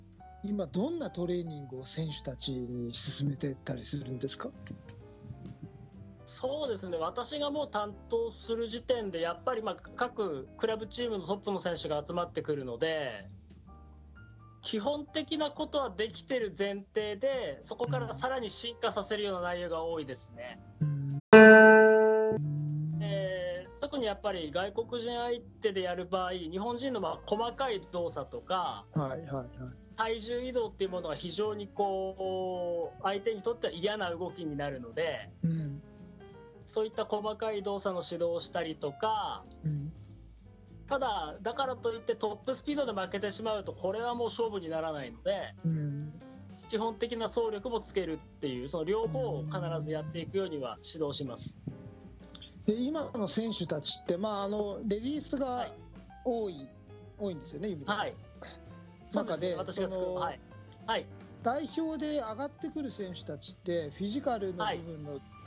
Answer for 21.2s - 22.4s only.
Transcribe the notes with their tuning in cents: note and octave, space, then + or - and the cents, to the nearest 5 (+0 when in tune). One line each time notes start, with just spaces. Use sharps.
A3 -15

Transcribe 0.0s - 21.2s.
今どんなトレーニングを選手たちに進めてったりするんですか？そうですね。私がもう担当する時点でやっぱりまあ各クラブチームのトップの選手が集まってくるので基本的なことはできてる前提でそこからさらに進化させるような内容が多いですね。